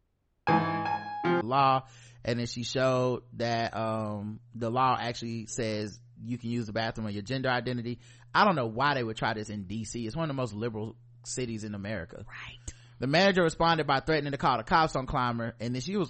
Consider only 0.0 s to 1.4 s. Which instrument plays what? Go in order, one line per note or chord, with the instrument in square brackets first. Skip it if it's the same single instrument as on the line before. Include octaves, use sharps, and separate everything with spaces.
[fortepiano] G#2 E3 G#5
G#5
C3 F3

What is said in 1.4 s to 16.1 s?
law and then she showed that, um, the law actually says you can use the bathroom on your gender identity. I don't know why they would try this in DC. It's one of the most liberal cities in America. right. The manager responded by threatening to call the cops on Clymer, and then she was